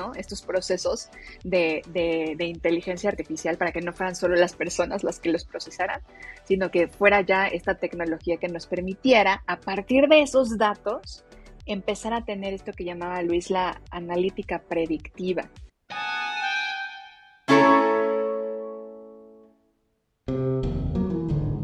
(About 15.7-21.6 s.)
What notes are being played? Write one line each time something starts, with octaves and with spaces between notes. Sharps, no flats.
F#5 G#5 A5 D#6
G5
A3 C#4 E4 A4 C#5 A#5
C3
F1 D#2
F#3 A#3
E3
D1 G#1 G#2 D3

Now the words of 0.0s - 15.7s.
estos procesos de, inteligencia artificial para que no fueran solo las personas las que los procesaran, sino que fuera ya esta tecnología que nos permitiera, a partir de esos datos, empezar a tener esto que llamaba Luis la analítica predictiva.